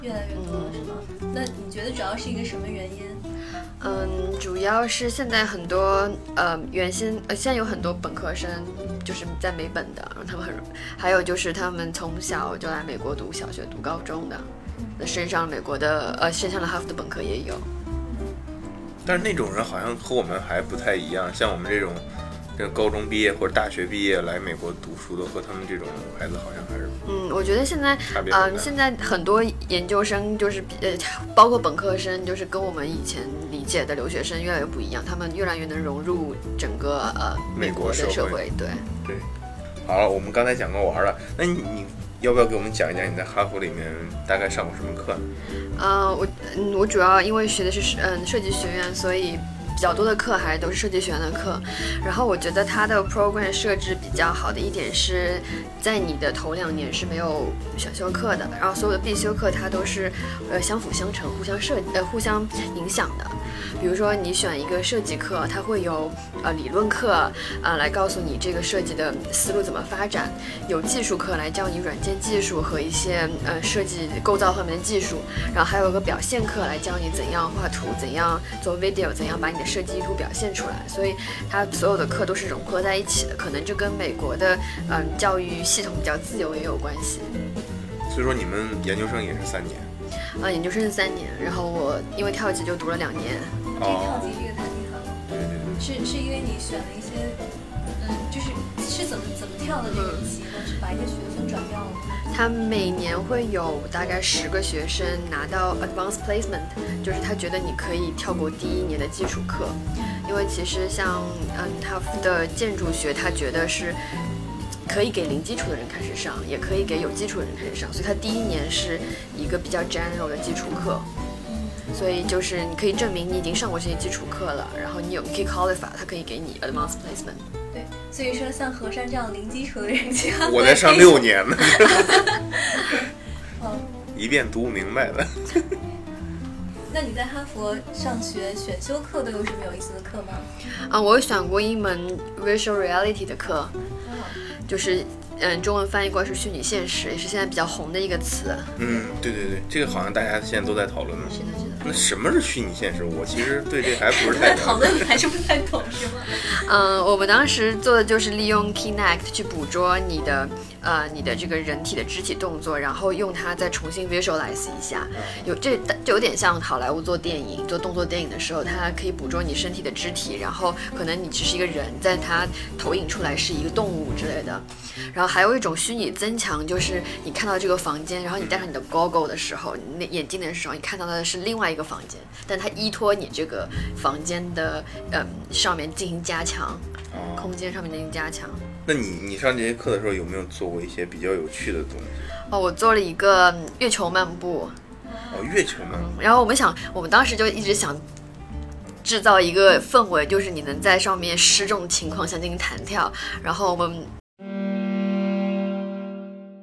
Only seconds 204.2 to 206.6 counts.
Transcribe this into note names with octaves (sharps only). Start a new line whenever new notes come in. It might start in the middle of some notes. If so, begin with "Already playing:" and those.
G3 A#3 F4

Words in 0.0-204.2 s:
越来越多了，是吗？那你觉得主要是一个什么原因？嗯，主要是现在很多呃，原先呃，现在有很多本科生就是在美本的，然后他们很，还有就是他们从小就来美国读小学、读高中的，那身上美国的呃，身上的哈佛的本科也有。但是那种人好像和我们还不太一样，像我们这种这高中毕业或者大学毕业来美国读书的，和他们这种孩子好像还是嗯，我觉得现在，嗯、大。现在很多研究生就是比呃，包括本科生，就是跟我们以前理解的留学生越来越不一样，他们越来越能融入整个呃美国的社会对。对，好了，我们刚才讲过玩了，那你你要不要给我们讲一讲你在哈佛里面大概上过什么课呢？呃，我嗯，我主要因为学的是嗯设计学院，所以比较多的课还都是设计学院的课。然后我觉得它的 program 设置比较好的一点是，在你的头两年是没有选修课的，然后所有的必修课它都是呃相辅相成、互相设呃互相影响的。比如说你选一个设计课，它会有呃理论课呃来告诉你这个设计的思路怎么发展，有技术课来教你软件技术和一些呃设计构造方面的技术，然后还有个表现课来教你怎样画图，怎样做 video，怎样把你的设计意图表现出来。所以它所有的课都是融合在一起的，可能这跟美国的嗯、教育系统比较自由也有关系。所以说你们研究生也是三年呃，研究生是三年，然后我因为跳级就读了两年。这跳哦，级这个太厉害了，对对对，是是因为你选了一些，嗯，就是是怎么怎么跳的这个级呢？是把一些学分转掉了吗？他每年会有大概十个学生拿到 advanced placement，就是他觉得你可以跳过第一年的基础课，因为其实像嗯他的建筑学，他觉得是可以给零基础的人开始上，也可以给有基础的人开始上，所以他第一年是 一个比较 general 的基础课。所以就是你可以证明你已经上过这些基础课了，然后你有你可以 qualify，他可以给你 advanced placement。对，所以说像何山这样零基础的人，我在上六。年呢，嗯，一遍读不明白的。那你在哈佛上学选修课都有什么有意思的课吗？啊，我有选过一门 visual reality 的课，就是嗯，中文翻译过来是虚拟现实，也是现在比较红的一个词。嗯，对对对，这个好像大家现在都在讨论呢。是的，是的。那什么是虚拟现实？我其实对这还不是太在 讨。论还是不太懂是吗？嗯，我们当时做的就是利用 Kinect 去捕捉你的 呃你的这个人体的肢体动作，然后用它再重新 visualize 一下。有这就有点像好莱坞做电影、做动作电影的时候，它可以捕捉你身体的肢体，然后可能你只是一个人，但它投影出来是一个动物之类的。然后还有一种虚拟增强，就是你看到这个房间，然后你戴上你的 goggle 的时候，你那眼镜的时候，你看到的是另外一个房间，但它依托你这个 房间的嗯上面进行加强，哦，空间上面进行加强。那你你上这节课的时候有没有做过一些比较有趣的东西？哦，我做了一个嗯月球漫步，哦，月球漫步？然后我们想，我们当时就一直想制造一个氛围，就是你能在上面失重的情况下进行弹跳。然后我们